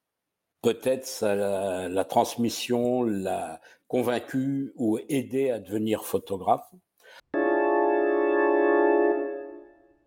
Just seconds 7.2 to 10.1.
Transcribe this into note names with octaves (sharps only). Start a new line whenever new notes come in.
D4 E4 F4 G#4 C#5 A5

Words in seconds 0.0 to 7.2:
peut-être la, la, transmission l'a convaincu ou aidé à devenir photographe.